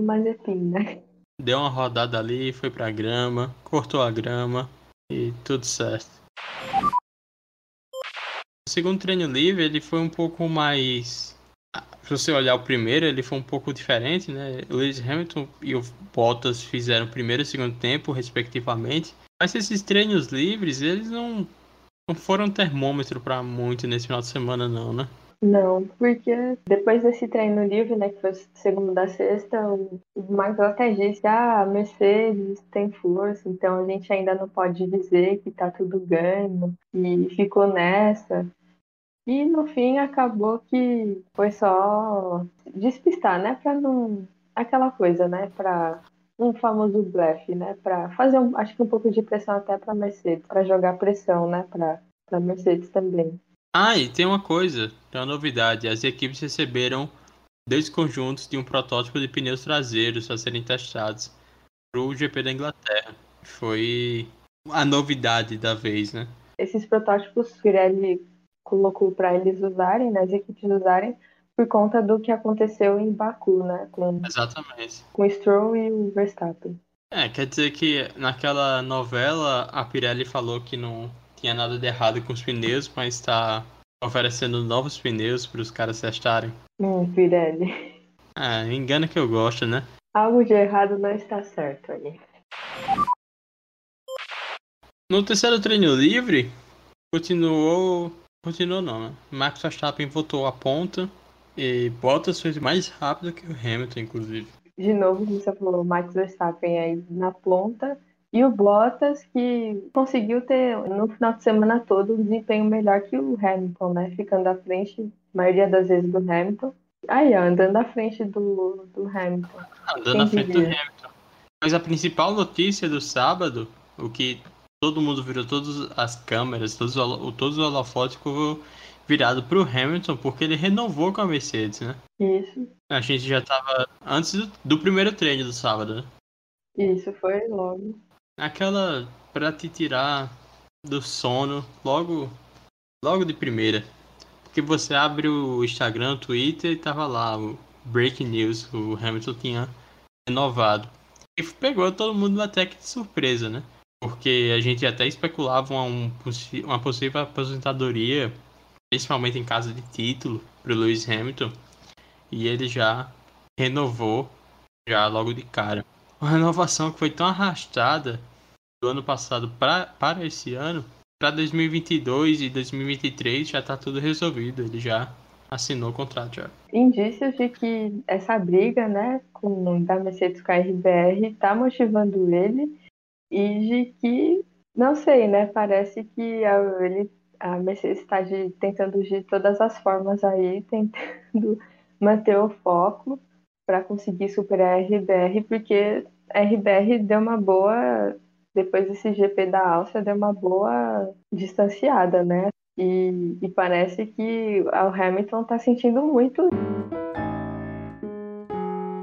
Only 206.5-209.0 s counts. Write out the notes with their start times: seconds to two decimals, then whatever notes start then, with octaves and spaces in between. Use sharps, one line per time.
206.52 G#2 G3 A3
206.92 E4 B4
207.15 A1 D#4 G#5 A6
208.03 G#3
208.50 F#3 G#4